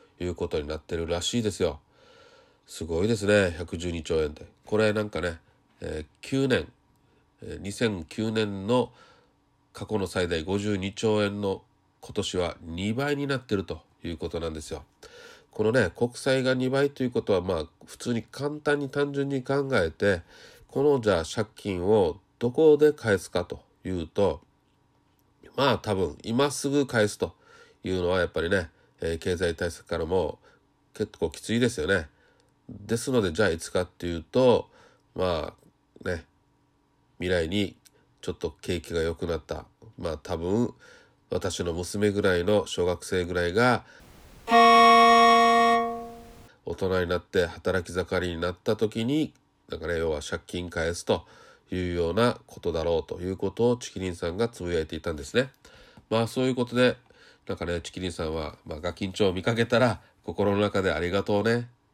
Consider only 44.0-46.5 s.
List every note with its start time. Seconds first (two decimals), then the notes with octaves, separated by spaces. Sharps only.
44.49 A#3 C#6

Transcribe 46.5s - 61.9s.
大人になって働き盛りになった時に、なんかね、要は借金返すというようなことだろうということをチキリンさんがつぶやいていたんですね。まあそういうことで、なんかね、チキリンさんは、まあガキンチョを見かけたら心の中でありがとうね、